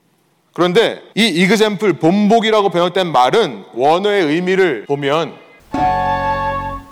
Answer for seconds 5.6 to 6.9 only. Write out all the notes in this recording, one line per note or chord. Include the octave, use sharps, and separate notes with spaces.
F#1 C#4 C#5 F#5 G#5 A5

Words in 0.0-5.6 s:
그런데 이 example 본보기라고 번역된 말은 원어의 의미를 보면